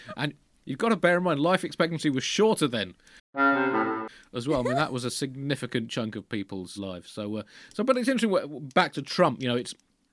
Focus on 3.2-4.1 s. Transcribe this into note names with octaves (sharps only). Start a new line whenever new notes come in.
C#3
C3
A2
A2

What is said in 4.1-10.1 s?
as well. I mean, that was a significant chunk of people's lives. So, uh, so, but it's interesting. Back to Trump, you know, it's